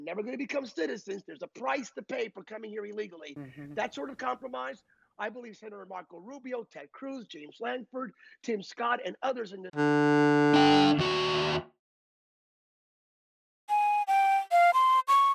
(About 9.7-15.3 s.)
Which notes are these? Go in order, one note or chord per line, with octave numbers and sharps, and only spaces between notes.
D3
D4 G5
D#2 F#4
G#5
G5
F5
C6
C#6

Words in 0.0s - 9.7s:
never going to become citizens. There's a price to pay for coming here illegally. Mm-hmm. That sort of compromise, I believe Senator Marco Rubio, Ted Cruz, James Lankford, Tim Scott, and others in the